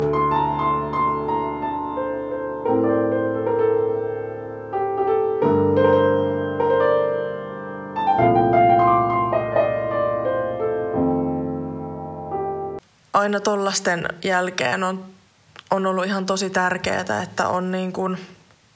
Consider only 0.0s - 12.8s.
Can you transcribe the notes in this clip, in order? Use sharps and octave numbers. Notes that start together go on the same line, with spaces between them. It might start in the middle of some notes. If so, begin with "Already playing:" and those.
Already playing: D2 D3 A3
C6
A5
A#5
C6
C6
A#5
A5
C5
C5
A2 A3 C4 A#4
D5
C5
C5
A4
A#4
A4
G4
G4
A4
G2 D3 A3 A#4
C5
A#4
C5
A#4
C5
D5
A5
G5
C2 A#2 F3 A3 F5
G5
F5
G5
C6
D6
C6
D#5
D5
D#5
D5
C5
A4
F2 D#3 A3 C4
G4